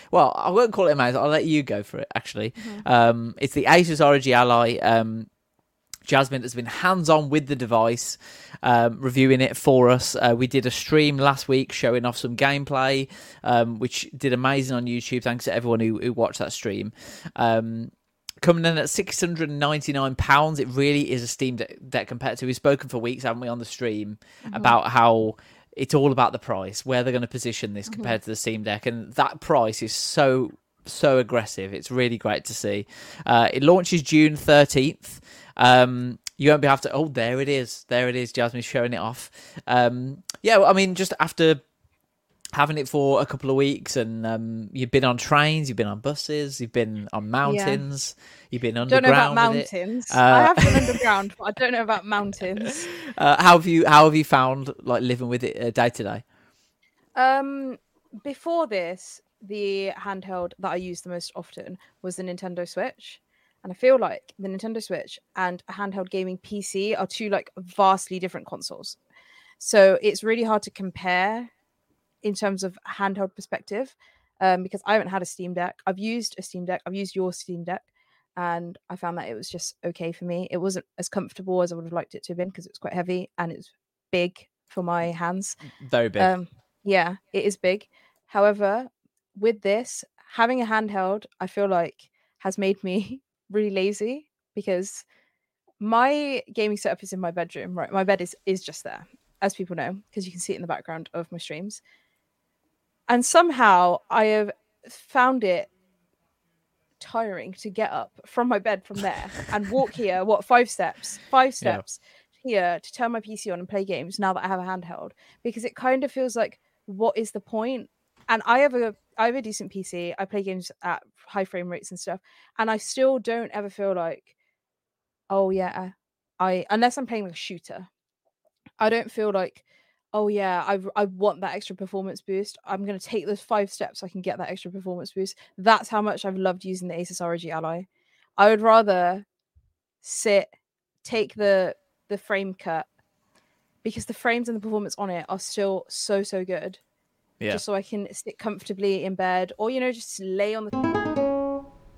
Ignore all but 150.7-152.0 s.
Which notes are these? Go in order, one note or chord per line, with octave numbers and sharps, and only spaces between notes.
C4
E4
G#4
D#4
C#4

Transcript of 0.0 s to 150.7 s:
Well, I won't call it amazing. I'll let you go for it. Actually, um, it's the Asus ROG Ally. Um, Jasmine has been hands on with the device, um, reviewing it for us. Uh, we did a stream last week showing off some gameplay, um, which did amazing on YouTube. Thanks to everyone who, who watched that stream. Um, coming in at six hundred and ninety nine pounds, it really is a Steam Deck, to. We've spoken for weeks, haven't we, on the stream about how it's all about the price, where they're going to position this compared to the Steam Deck, and that price is so so aggressive. It's really great to see. Uh, it launches June thirteenth. Um, you won't be have to. Oh, there it is. There it is. Jasmine's showing it off. Um, yeah, well, I mean, just after having it for a couple of weeks, and um, you've been on trains, you've been on buses, you've been on mountains, you've been underground. Don't know about mountains. Uh, I have been underground, but I don't know about mountains. Uh, how have you How have you found like living with it uh, day to day? Um, before this, the handheld that I used the most often was the Nintendo Switch. And I feel like the Nintendo Switch and a handheld gaming PC are two like vastly different consoles. So it's really hard to compare in terms of handheld perspective um, because I haven't had a Steam Deck. I've used a Steam Deck, I've used your Steam Deck, and I found that it was just okay for me. It wasn't as comfortable as I would have liked it to have been because it was quite heavy and it's big for my hands. Very big. Um, yeah, it is big. However, with this, having a handheld, I feel like has made me really lazy because my gaming setup is in my bedroom. Right, my bed is is just there, as people know, because you can see it in the background of my streams. And somehow I have found it tiring to get up from my bed from there and walk here. What five steps? Five Yeah. steps here to turn my PC on and play games now that I have a handheld because it kind of feels like what is the point? And I have a I have a decent PC. I play games at high frame rates and stuff, and I still don't ever feel like, oh yeah, I unless I'm playing like a shooter, I don't feel like, oh yeah, I I want that extra performance boost. I'm gonna take those five steps so I can get that extra performance boost. That's how much I've loved using the Asus ROG Ally. I would rather sit, take the the frame cut because the frames and the performance on it are still so so good yeah. just so I can sit comfortably in bed, or you know, just lay on the